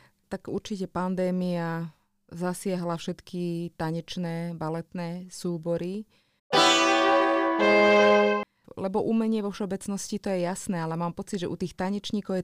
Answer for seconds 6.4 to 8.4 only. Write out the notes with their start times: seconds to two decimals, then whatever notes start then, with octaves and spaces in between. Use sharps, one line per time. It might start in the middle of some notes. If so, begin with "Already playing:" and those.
6.53 B3 E4 G4 C#5
7.60 G#3 C5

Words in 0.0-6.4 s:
Tak určite pandémia zasiahla všetky tanečné, baletné súbory,